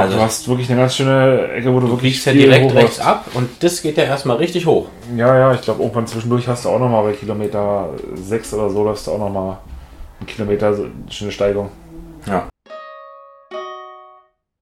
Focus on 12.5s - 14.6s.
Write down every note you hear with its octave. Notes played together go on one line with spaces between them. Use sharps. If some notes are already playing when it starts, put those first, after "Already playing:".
C#5 D#5
F#4 D#5